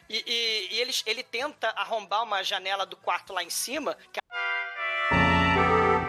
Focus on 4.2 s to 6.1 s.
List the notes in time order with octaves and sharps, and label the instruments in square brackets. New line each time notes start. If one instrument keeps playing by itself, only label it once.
[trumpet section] G4 B4 F5
F#4 D5 E5
[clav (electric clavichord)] A#1 F2 C#3 [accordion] A5 A#5
[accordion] B3 G4 A4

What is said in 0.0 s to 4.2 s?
E, e, e eles, ele tenta arrombar uma janela do quarto lá em cima, que